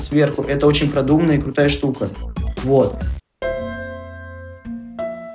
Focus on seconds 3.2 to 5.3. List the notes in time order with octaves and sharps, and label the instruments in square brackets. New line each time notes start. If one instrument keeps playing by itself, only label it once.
[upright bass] D#1 [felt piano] C5 E5
[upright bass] F2 A#3
F3 A#3
[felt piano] E5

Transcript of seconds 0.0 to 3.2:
сверху. Это очень продуманная и крутая штука. Вот.